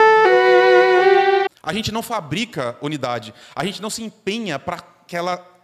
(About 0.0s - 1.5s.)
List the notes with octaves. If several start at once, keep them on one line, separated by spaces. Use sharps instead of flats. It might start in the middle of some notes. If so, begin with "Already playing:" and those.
Already playing: A4
F#4 B4
G4